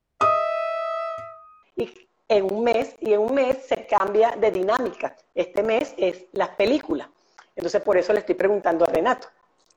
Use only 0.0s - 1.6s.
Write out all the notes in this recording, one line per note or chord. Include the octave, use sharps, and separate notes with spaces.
D#5 E5 D#6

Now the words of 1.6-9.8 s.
y en un mes, y en un mes se cambia de dinámica. Este mes es las películas. Entonces, por eso le estoy preguntando a Renato.